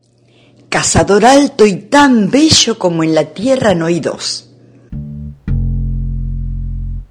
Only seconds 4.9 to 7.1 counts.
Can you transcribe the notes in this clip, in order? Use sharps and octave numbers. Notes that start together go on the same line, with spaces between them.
D2
F1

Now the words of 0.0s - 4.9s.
Cazador alto y tan bello como en la tierra no hay dos.